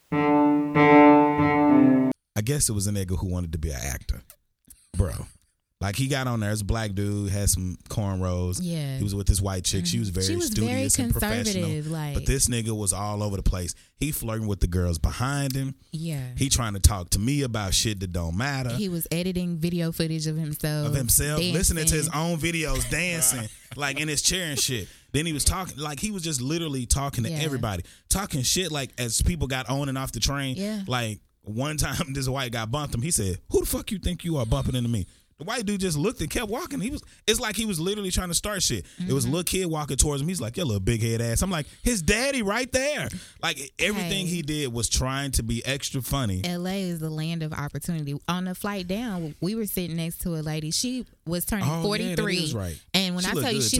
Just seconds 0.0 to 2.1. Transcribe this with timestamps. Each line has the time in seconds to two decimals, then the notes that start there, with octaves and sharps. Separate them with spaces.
0.12 D3
0.76 D3
1.38 D3
1.69 C3